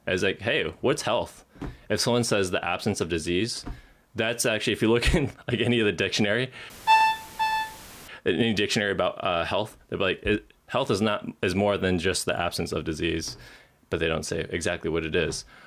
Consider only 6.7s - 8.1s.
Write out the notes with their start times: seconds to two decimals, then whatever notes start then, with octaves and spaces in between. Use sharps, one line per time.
6.88 A5
7.40 A5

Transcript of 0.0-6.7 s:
Is like, hey, what's health? If someone says the absence of disease, that's actually if you look in like any of the dictionary,